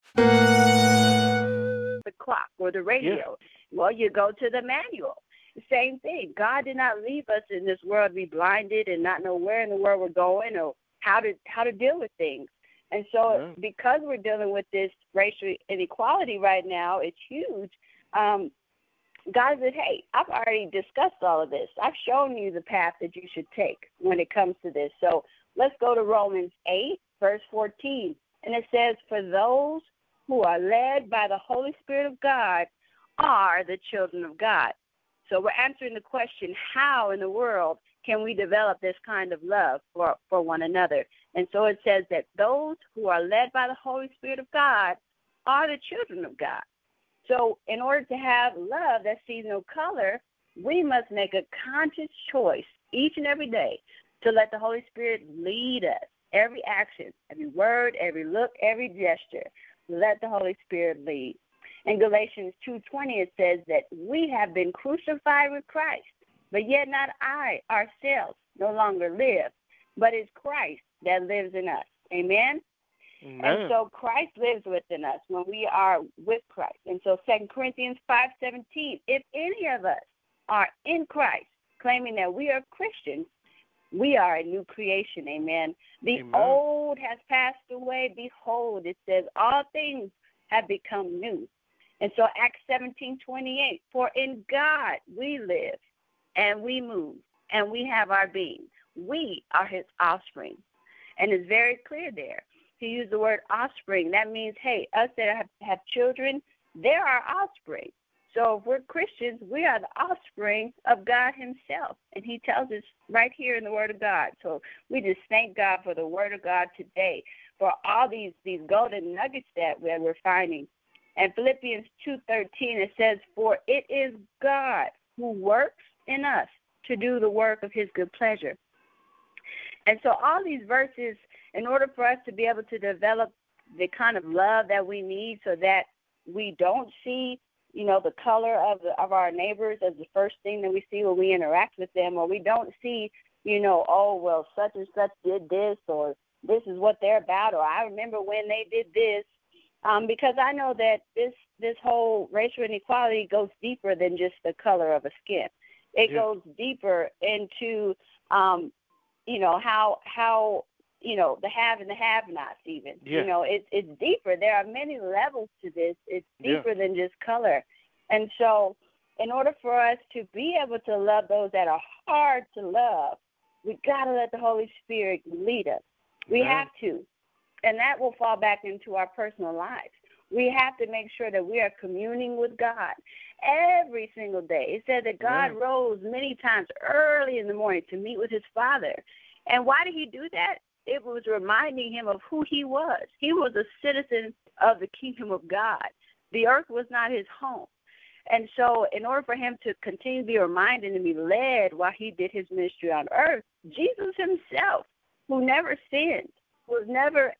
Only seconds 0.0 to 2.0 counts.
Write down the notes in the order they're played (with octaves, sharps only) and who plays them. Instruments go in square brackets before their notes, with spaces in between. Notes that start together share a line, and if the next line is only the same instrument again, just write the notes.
[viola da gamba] A2 [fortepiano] A#3 [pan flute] B4 [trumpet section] F#5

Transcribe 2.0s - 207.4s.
the clock or the radio well you go to the manual same thing god did not leave us in this world to be blinded and not know where in the world we're going or how to how to deal with things and so Yeah. because we're dealing with this racial inequality right now it's huge um God said, Hey, I've already discussed all of this. I've shown you the path that you should take when it comes to this. So let's go to Romans 8, verse 14. And it says, For those who are led by the Holy Spirit of God are the children of God. So we're answering the question, how in the world can we develop this kind of love for, for one another? And so it says that those who are led by the Holy Spirit of God are the children of God. So, in order to have love that sees no color, we must make a conscious choice each and every day to let the Holy Spirit lead us. Every action, every word, every look, every gesture, let the Holy Spirit lead. In Galatians 2:20 it says that we have been crucified with Christ, but yet not I ourselves no longer live, but it's Christ that lives in us. Amen. Amen. And so Christ lives within us when we are with Christ. And so Second Corinthians five seventeen, if any of us are in Christ, claiming that we are Christians, we are a new creation. Amen. The Amen. old has passed away. Behold, it says all things have become new. And so Acts seventeen twenty eight, for in God we live and we move and we have our being. We are his offspring. And it's very clear there to use the word offspring. That means, hey, us that have, have children, they're our offspring. So if we're Christians, we are the offspring of God Himself. And He tells us right here in the Word of God. So we just thank God for the Word of God today, for all these, these golden nuggets that we're, finding. And Philippians 2.13, it says, For it is God who works in us to do the work of His good pleasure. And so all these verses, in order for us to be able to develop the kind of love that we need so that we don't see, you know, the color of the, of our neighbors as the first thing that we see when we interact with them, or we don't see, you know, oh well such and such did this or this is what they're about or I remember when they did this. Um, because I know that this this whole racial inequality goes deeper than just the color of a skin. It Yeah. goes deeper into um, you know how how you know, the have and the have-nots. Even Yeah. you know, it's it's deeper. There are many levels to this. It's Yeah. deeper than just color, and so in order for us to be able to love those that are hard to love, we got to let the Holy Spirit lead us. We have to, and that will fall back into our personal lives. We have to make sure that we are communing with God every single day. It said that God rose many times early in the morning to meet with his Father. And why did he do that? It was reminding him of who he was. He was a citizen of the kingdom of God. The earth was not his home. And so, in order for him to continue to be reminded and be led while he did his ministry on earth, Jesus himself, who never sinned, was never